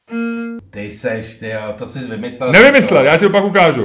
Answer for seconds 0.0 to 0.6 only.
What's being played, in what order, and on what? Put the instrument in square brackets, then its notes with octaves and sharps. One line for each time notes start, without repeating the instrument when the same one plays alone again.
[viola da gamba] A#3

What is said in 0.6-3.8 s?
Ty seš, ty jo, to jsi vymyslel. Nevymyslel, já ti to pak ukážu.